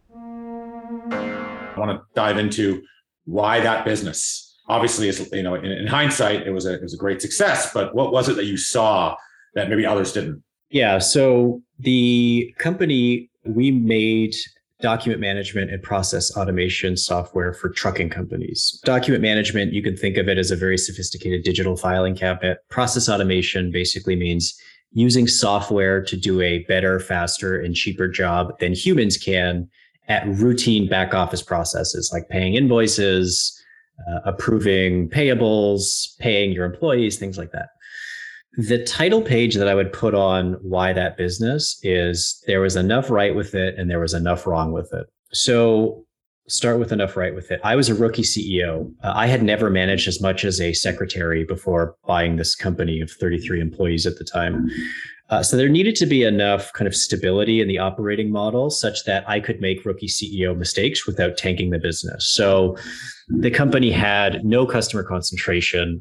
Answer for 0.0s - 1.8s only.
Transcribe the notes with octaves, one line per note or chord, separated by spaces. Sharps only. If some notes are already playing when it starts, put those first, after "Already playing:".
A#3
E2 G#2 C4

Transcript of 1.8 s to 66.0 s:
want to dive into why that business. Obviously, it's you know in, in hindsight, it was a it was a great success. But what was it that you saw that maybe others didn't? Yeah. So the company we made document management and process automation software for trucking companies. Document management, you can think of it as a very sophisticated digital filing cabinet. Process automation basically means using software to do a better, faster, and cheaper job than humans can at routine back office processes like paying invoices, uh, approving payables, paying your employees, things like that the title page that I would put on why that business is there was enough right with it and there was enough wrong with it. So start with enough right with it. I was a rookie CEO. Uh, I had never managed as much as a secretary before buying this company of 33 employees at the time. Uh, so there needed to be enough kind of stability in the operating model such that I could make rookie CEO mistakes without tanking the business. So the company had no customer concentration.